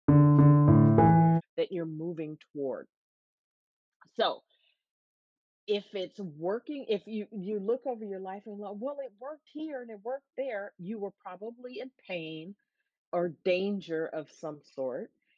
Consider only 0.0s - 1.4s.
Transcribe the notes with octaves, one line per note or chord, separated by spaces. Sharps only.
D3
D3
A2
E3